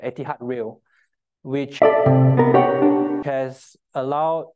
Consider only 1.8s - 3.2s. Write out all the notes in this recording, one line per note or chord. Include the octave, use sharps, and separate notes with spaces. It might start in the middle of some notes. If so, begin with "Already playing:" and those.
A4 D5 E5
C3
B3 A#4
G4 C#5 F#5
D4